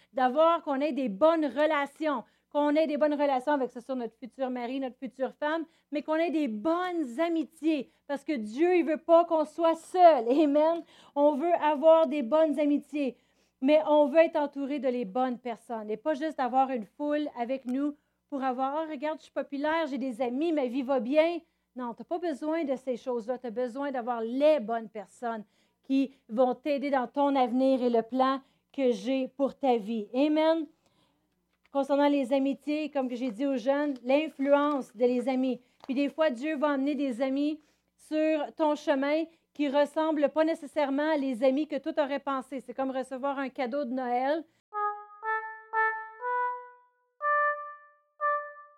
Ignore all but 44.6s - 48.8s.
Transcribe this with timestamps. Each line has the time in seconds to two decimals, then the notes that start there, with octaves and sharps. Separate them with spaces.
44.74 G#4
45.24 A4
45.74 A4
46.22 B4
47.22 D5
48.21 D5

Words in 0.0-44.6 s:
d'avoir qu'on ait des bonnes relations. Qu'on ait des bonnes relations avec ce soit notre futur mari, notre future femme, mais qu'on ait des bonnes amitiés. Parce que Dieu, il veut pas qu'on soit seul. Amen. On veut avoir des bonnes amitiés. Mais on veut être entouré de les bonnes personnes et pas juste avoir une foule avec nous pour avoir, oh, regarde, je suis populaire, j'ai des amis, ma vie va bien. Non, tu n'as pas besoin de ces choses-là. Tu as besoin d'avoir les bonnes personnes qui vont t'aider dans ton avenir et le plan que j'ai pour ta vie. Amen. Concernant les amitiés, comme j'ai dit aux jeunes, l'influence de les amis. Puis des fois, Dieu va amener des amis sur ton chemin qui ressemblent pas nécessairement à les amis que tout aurait pensé. C'est comme recevoir un cadeau de Noël,